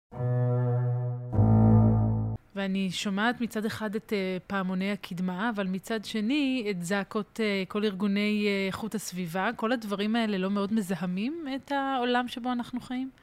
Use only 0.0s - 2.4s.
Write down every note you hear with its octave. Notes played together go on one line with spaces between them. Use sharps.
B2
A1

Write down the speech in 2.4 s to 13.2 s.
ואני שומעת מצד אחד את uh, פעמוני הקדמה, אבל מצד שני את זעקות uh, כל ארגוני uh, איכות הסביבה. כל הדברים האלה לא מאוד מזהמים את העולם שבו אנחנו חיים?